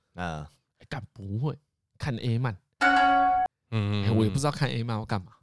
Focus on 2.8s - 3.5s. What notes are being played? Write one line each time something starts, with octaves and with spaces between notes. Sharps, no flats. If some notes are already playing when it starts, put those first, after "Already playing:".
C#4 F#5
C#4